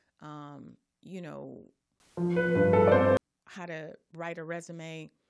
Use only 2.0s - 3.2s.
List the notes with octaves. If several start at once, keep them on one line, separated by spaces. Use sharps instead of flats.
F3
B4
G2 B4
A4
D5
C4 C5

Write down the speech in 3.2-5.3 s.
how to write a resume.